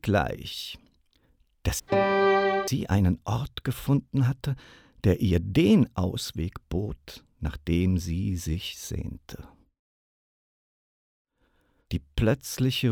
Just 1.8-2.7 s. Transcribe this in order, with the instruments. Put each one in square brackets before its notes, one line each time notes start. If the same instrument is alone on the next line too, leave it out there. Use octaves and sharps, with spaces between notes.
[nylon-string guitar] G3 [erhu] G4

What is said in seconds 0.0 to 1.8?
gleich, dass